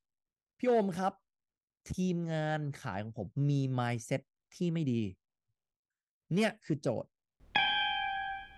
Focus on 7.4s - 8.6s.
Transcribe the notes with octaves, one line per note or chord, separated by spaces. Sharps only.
G5 G#5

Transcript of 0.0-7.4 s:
พี่โอมครับ ทีมงานขายของผมมี mindset ที่ไม่ดีเนี่ยคือโจทย์